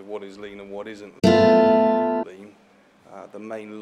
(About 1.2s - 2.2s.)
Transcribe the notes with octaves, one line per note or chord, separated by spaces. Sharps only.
A3 B3 F4